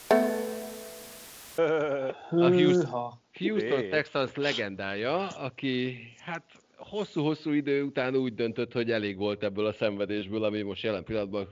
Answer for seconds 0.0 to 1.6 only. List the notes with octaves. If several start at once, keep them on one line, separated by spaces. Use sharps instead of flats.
A3 B3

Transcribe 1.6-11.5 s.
A Houston, Houston Texans legendája, aki hát hosszú-hosszú idő után úgy döntött, hogy elég volt ebből a szenvedésből, ami most jelen pillanatban